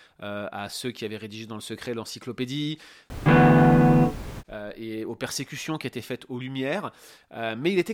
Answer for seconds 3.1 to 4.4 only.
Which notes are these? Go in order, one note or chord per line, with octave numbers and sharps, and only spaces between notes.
D3 E3 A3 B3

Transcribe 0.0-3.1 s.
euh, à ceux qui avaient rédigé dans le secret l'encyclopédie